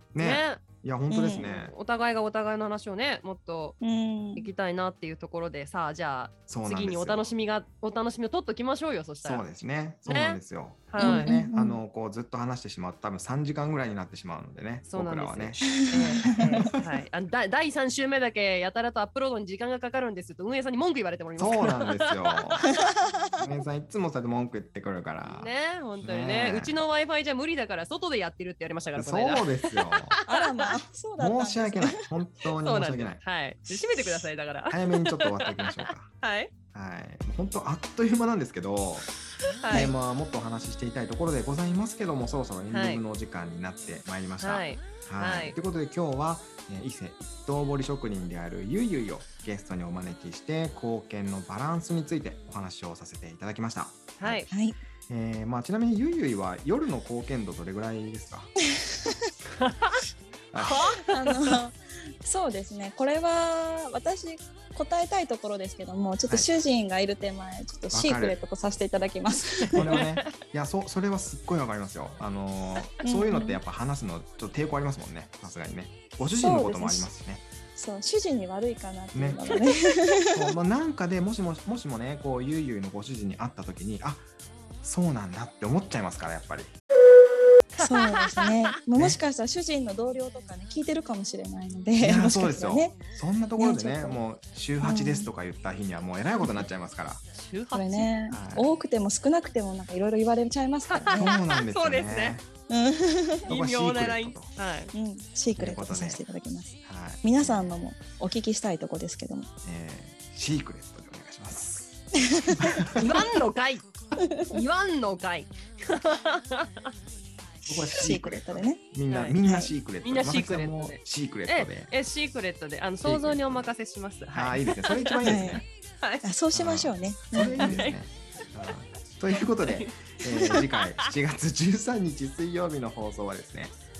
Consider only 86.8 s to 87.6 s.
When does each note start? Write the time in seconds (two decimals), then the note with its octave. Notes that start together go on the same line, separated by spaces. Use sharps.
86.90 C#5
86.95 B4
87.25 B4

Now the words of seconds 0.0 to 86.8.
ねね。いや本当ですね。お互いがお互いの話をね、もっとうん行きたいなっていうところで、さあ、じゃあ、次にお楽しみが、お楽しみを取っときましょうよ、そしたら。そうですね。そうなんですよ。はいね、うんあのこうずっと話してしまうと多分3時間ぐらいになってしまうのでね、そうなん僕らですよはね。ええええはい、あのだ 第3週目だけやたらとアップロードに時間がかかるんですと運営さんに文句言われておりますそうなんですよ。皆さんいつもそうやって文句言ってくるから。ね本当にねねえうちの w i f i じゃ無理だから外でやってるって言われましたからそうですよ。あらまあ申し訳ない。本当に申し訳ない。はいで締めてくださいだから早めにちょっと終わっていきましょうか。はいはい。本当あっという間なんですけど、はいねまあ、もっとお話ししていたいところでございますけども、そろそろエンディングのお時間になってまいりました。はいはいということで今日は、えー伊勢一刀彫り職人であるゆいゆいをゲストにお招きして貢献のバランスについてお話をさせていただきました。はいはい。えーまあ、ちなみにゆいゆいは夜の貢献度どれぐらいですか？あのそうですね。これは私答えたいところですけども、ちょっと主人がいる手前、ちょっとシークレットとさせていただきます。これはね、いや、そ、それはすっごいわかりますよ。あのそういうのってやっぱ話すのちょっと抵抗ありますもんね。さすがにね。ご主人のこともありますしね。そう主人に悪いかなっていうのがねそうまあ、なんかでもしももしもねこうゆいゆいのご主人に会った時にあそうなんだって思っちゃいますからやっぱり。